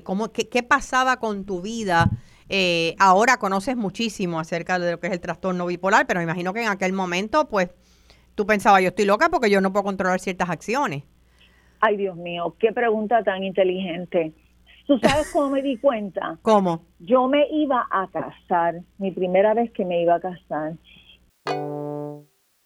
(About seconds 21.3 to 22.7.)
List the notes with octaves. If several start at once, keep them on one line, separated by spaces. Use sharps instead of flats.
D3 G4 B4 F#5